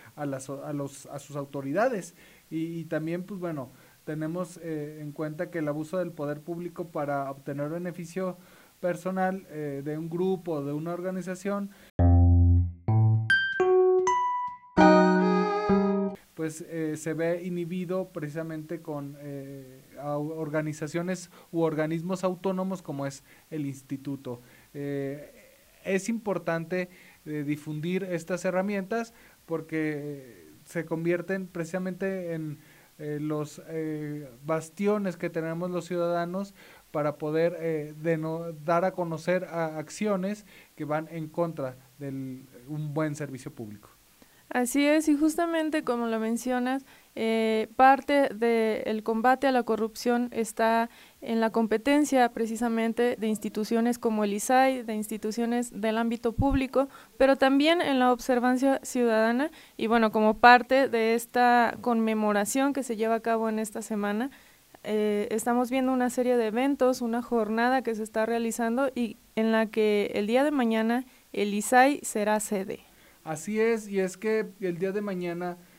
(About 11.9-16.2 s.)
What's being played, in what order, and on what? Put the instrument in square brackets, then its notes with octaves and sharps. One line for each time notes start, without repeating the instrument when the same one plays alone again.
[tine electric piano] F2
A2
G6
F#4
B5
[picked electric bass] F#3 [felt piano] D#4 G5 [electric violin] D#5 F#6
[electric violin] G#4
[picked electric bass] G3